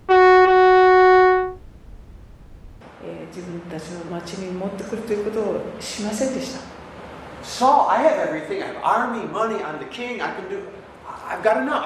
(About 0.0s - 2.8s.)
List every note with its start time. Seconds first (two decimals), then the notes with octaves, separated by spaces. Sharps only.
0.09 F#4
0.47 F#4